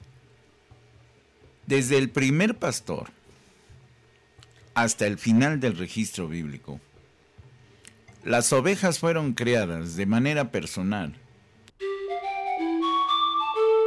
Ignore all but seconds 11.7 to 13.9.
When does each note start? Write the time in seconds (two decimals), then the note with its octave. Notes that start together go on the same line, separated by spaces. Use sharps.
11.81 G4
12.09 F5
12.23 G5
12.46 F#5
12.58 E4
12.81 C#6
13.08 D6
13.39 A5
13.55 A4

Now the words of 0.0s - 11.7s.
Desde el primer pastor hasta el final del registro bíblico, las ovejas fueron creadas de manera personal,